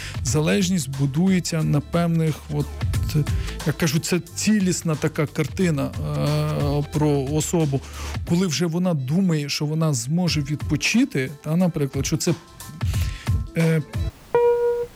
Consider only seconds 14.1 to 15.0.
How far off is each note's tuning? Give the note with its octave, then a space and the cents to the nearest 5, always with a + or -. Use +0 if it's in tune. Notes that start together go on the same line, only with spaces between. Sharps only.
A#4 +40